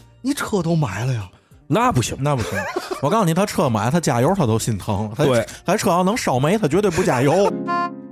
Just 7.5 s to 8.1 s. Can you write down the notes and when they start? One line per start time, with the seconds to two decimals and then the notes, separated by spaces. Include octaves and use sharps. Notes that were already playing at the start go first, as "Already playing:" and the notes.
Already playing: C#3 F3 G#3 C4
7.67 F4